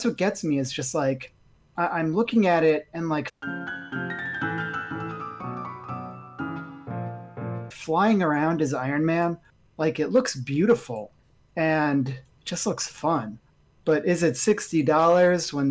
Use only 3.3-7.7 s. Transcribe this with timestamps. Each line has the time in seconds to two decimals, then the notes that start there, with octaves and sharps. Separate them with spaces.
3.42 C#3 F6 G6
3.47 F3
3.67 F#6 G#6
3.92 C3 F3 F6 G6
4.10 A#6
4.19 A6
4.26 G#6
4.34 G6
4.41 A2 E3 E6 F#6
4.58 F6 G6
4.74 E6 F#6
4.91 A2 E3 F6
5.00 E6
5.11 D#6
5.20 D6 E6
5.40 F#3 C#6 D#6
5.44 B2
5.57 D6
5.65 B5 C#6
5.84 D#6
5.88 B2 F#3 D6 E6
6.39 C#3 E3 D#6 F6
6.87 A#2 F3
7.37 A#2 F3